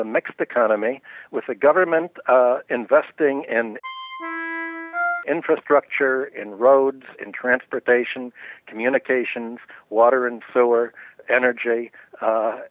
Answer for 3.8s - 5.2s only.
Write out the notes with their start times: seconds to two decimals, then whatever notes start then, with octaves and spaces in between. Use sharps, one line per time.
3.84 C6
4.22 E4
4.94 F5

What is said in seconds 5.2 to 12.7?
infrastructure, in roads, in transportation, communications, water and sewer, energy, uh,